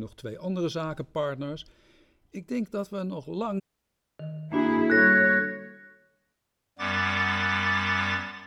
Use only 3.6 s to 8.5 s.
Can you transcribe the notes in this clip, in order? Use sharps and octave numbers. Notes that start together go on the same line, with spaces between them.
D#3
A#3 D4 E4 F#4 G#4
G3 A4 C#5 F#6 A#6
F#2 G3 B3 D6 A6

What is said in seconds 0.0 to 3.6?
nog twee andere zakenpartners. Ik denk dat we nog lang